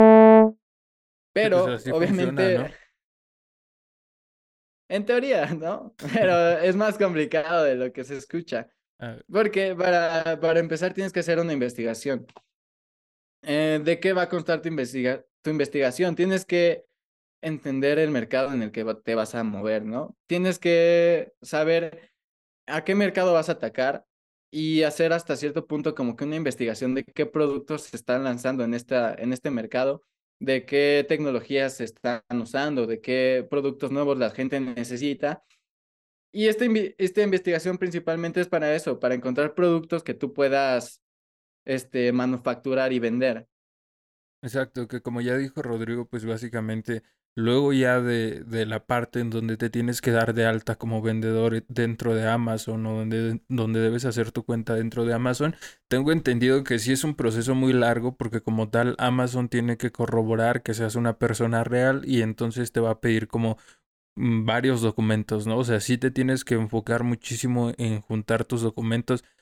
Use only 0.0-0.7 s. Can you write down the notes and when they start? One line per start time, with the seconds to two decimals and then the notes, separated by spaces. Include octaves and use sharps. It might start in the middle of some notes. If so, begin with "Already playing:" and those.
Already playing: A3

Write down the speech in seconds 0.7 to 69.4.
Pero pues obviamente, funciona, ¿no? en teoría, ¿no? Pero es más complicado de lo que se escucha. Ah, Porque para, para empezar tienes que hacer una investigación. Eh, ¿de qué va a constar tu, investiga tu investigación? Tienes que entender el mercado en el que te vas a mover, ¿no? Tienes que saber a qué mercado vas a atacar y hacer hasta cierto punto como que una investigación de qué productos se están lanzando en, esta, en este mercado, de qué tecnologías se están usando, de qué productos nuevos la gente necesita. Y esta, esta investigación principalmente es para eso, para encontrar productos que tú puedas este, manufacturar y vender. Exacto, que como ya dijo Rodrigo, pues básicamente luego ya de, de, la parte en donde te tienes que dar de alta como vendedor dentro de Amazon o donde, donde debes hacer tu cuenta dentro de Amazon, tengo entendido que sí es un proceso muy largo porque como tal Amazon tiene que corroborar que seas una persona real y entonces te va a pedir como mm, varios documentos, ¿no? O sea, sí te tienes que enfocar muchísimo en juntar tus documentos